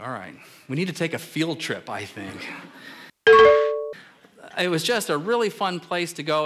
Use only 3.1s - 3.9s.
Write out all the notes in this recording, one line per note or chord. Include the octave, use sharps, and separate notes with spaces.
A4
C#6
A4
D5